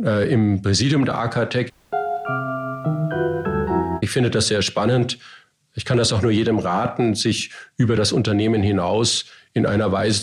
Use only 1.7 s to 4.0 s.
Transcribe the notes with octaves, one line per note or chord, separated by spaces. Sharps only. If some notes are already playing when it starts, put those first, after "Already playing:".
G#4 F5 F#5
C3 E5 D6 F6
D#3 E5
F#2 F4 F#4 B4 F#6 G6
D2 F#3 G3 A4 E6 G#6
F2 E4 F#4 G#5 A#5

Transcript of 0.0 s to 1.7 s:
äh, im Präsidium der Akatech.